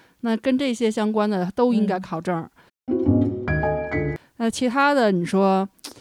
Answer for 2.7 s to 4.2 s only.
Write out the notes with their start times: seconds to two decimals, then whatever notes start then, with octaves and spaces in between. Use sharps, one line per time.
2.88 C4 E4 F#4
3.05 G#2 B2 B3 C#4 D4
3.23 F#4
3.47 D2 D#3 G#6 D7
3.62 A4 D#5 G#5
3.92 C#2 D3 B6 C#7